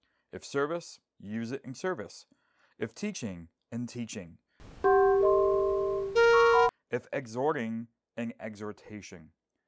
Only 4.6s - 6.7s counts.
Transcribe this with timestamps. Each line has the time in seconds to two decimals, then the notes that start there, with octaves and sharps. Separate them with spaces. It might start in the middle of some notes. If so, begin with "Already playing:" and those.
4.84 G4 F#5 C6 G6
5.21 A4 D#5 C6
6.15 A#4
6.32 C#6 E6
6.52 F#5 B5 C6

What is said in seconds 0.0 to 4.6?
If service, use it in service. If teaching, in teaching.